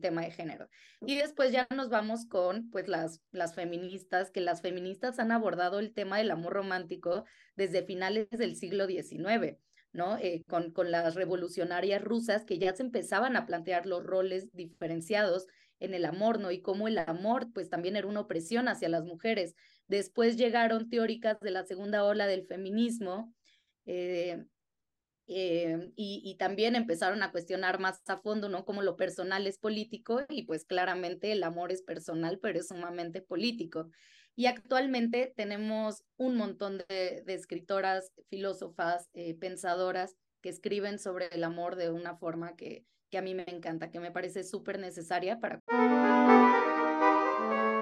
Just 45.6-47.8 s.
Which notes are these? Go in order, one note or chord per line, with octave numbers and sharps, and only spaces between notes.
B3 A#4
A4
D4
G#4
B3
G4 A4
G4 B4
A#4
D#4
A#4
D#4
G4 B4
G4
C5
A3
C#5
A3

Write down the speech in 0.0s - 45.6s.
tema de género. Y después ya nos vamos con pues las, las feministas, que las feministas han abordado el tema del amor romántico desde finales del siglo XIX. ¿No? Eh, con, con las revolucionarias rusas que ya se empezaban a plantear los roles diferenciados en el amor, ¿no? Y cómo el amor, pues también era una opresión hacia las mujeres. Después llegaron teóricas de la segunda ola del feminismo, eh, eh, y, también empezaron a cuestionar más a fondo, ¿no? Cómo lo personal es político y pues claramente el amor es personal, pero es sumamente político. Y actualmente tenemos un montón de, escritoras, filósofas, eh, pensadoras que escriben sobre el amor de una forma que, que a mí me encanta, que me parece súper necesaria para